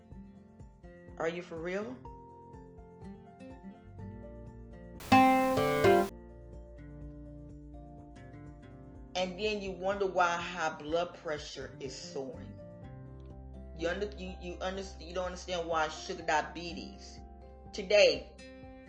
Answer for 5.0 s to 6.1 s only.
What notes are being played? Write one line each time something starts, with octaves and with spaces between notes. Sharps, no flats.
C4
D3
G3 F4